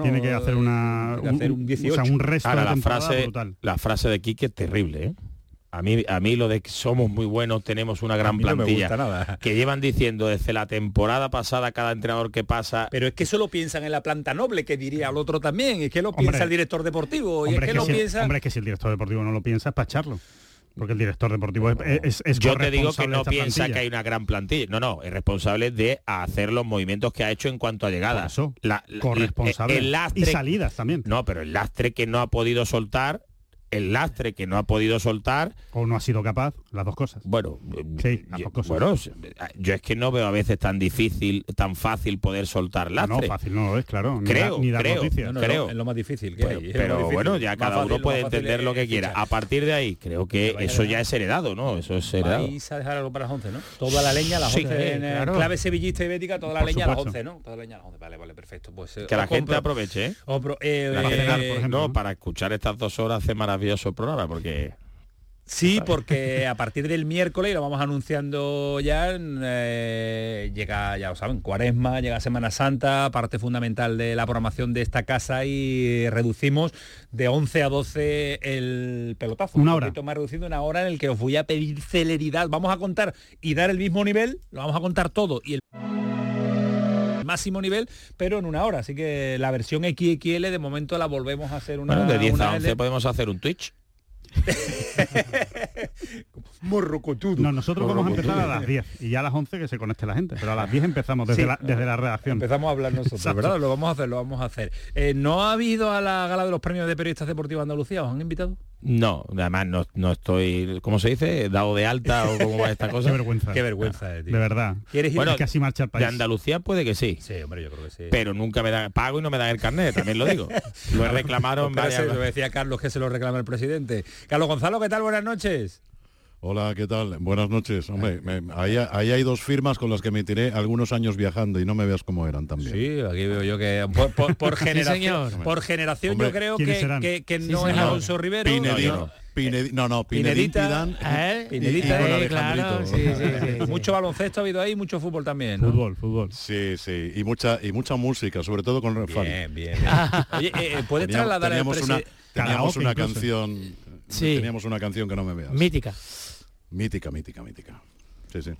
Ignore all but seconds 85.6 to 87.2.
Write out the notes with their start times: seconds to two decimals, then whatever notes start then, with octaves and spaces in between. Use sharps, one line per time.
85.71 B2 G#3 B3 E5
86.02 D#5
86.33 D5
86.64 D5